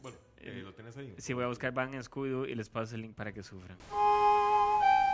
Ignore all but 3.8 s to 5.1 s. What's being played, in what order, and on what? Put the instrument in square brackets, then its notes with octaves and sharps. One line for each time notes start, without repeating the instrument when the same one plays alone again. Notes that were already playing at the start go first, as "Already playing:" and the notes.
[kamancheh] G#4 C6 [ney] G#5
[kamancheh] G5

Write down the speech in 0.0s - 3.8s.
Bueno, eh, ¿lo tienes ahí? Sí, voy a buscar Batman Scooby-Doo y les paso el link para que sufran.